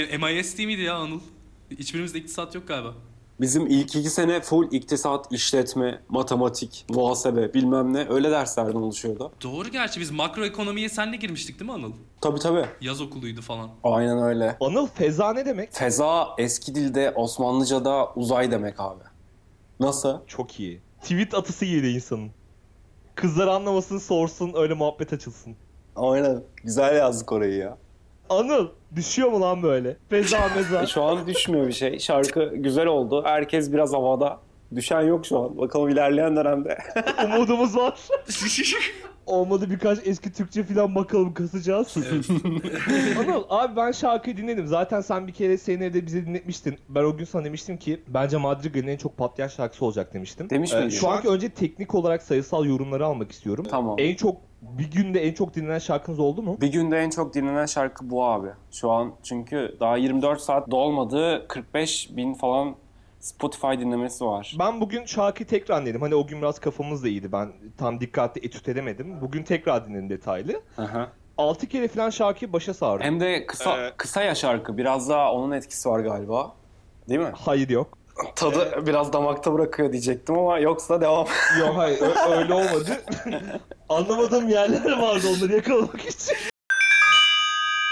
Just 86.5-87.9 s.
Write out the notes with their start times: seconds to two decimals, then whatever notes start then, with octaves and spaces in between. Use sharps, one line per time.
86.70 G6
86.81 D7
86.91 G#6
87.02 D#6
87.12 F#7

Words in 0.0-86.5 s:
E, MIS değil miydi ya Anıl? Hiçbirimizde iktisat yok galiba. Bizim ilk iki sene full iktisat, işletme, matematik, muhasebe bilmem ne öyle derslerden oluşuyordu. Doğru gerçi biz makroekonomiye senle girmiştik değil mi Anıl? Tabii tabii. Yaz okuluydu falan. Aynen öyle. Anıl feza ne demek? Feza eski dilde Osmanlıca'da uzay demek abi. Nasıl? Çok iyi. Tweet atısı iyi de insanın. Kızlar anlamasın sorsun öyle muhabbet açılsın. Aynen. Güzel yazdık orayı ya. Anıl düşüyor mu lan böyle? Feza meza. Şu an düşmüyor bir şey. Şarkı güzel oldu. Herkes biraz havada. Düşen yok şu an. Bakalım ilerleyen dönemde. Umudumuz var. Olmadı birkaç eski Türkçe falan bakalım kasacağız. Anıl abi ben şarkıyı dinledim. Zaten sen bir kere senin evde bize dinletmiştin. Ben o gün sana demiştim ki bence Madrigal'in en çok patlayan şarkısı olacak demiştim. Demiş Ee, miydin? şu anki önce teknik olarak sayısal yorumları almak istiyorum. Tamam. En çok bir günde en çok dinlenen şarkınız oldu mu? Bir günde en çok dinlenen şarkı bu abi. Şu an çünkü daha 24 saat dolmadı. 45 bin falan Spotify dinlemesi var. Ben bugün şarkıyı tekrar dinledim. Hani o gün biraz kafamız da iyiydi. Ben tam dikkatli etüt edemedim. Bugün tekrar dinledim detaylı. Aha. 6 kere falan şarkıyı başa sardım. Hem de kısa Ee, kısa ya şarkı. Biraz daha onun etkisi var galiba. Değil mi? Hayır yok. Tadı biraz damakta bırakıyor diyecektim ama yoksa devam. Yok hayır öyle olmadı. Anlamadığım yerler vardı onları yakalamak için.